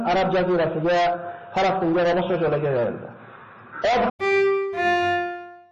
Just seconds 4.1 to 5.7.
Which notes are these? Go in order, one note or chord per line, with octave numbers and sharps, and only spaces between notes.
G4
F4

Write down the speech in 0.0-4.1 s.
Arab jazirasiga, Falastinga va boshqa joylarga yoyildi. Od